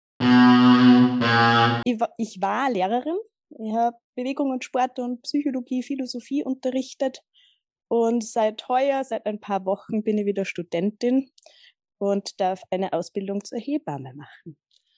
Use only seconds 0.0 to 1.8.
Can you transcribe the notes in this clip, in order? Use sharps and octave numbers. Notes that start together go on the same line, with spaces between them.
B2
A#2